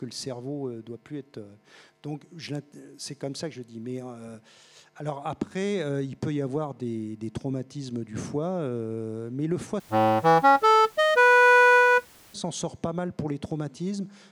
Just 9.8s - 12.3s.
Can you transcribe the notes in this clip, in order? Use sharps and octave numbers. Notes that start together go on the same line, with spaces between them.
A2
E3
C#4
A4
D#5
B4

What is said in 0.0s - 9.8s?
que le cerveau ne euh, doit plus être. Euh, donc c'est comme ça que je dis. Mais alors après, euh, il peut y avoir des, traumatismes du foie, euh, mais le foie